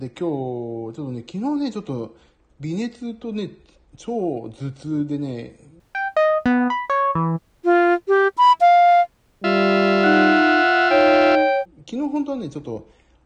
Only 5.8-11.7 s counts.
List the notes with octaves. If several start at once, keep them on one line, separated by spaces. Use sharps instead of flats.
G5
D#5
B3
B5
C#5
E3
F4
G4
B5
F5
G3 F4 E5
D#4 F#5
D#4 C#5 G5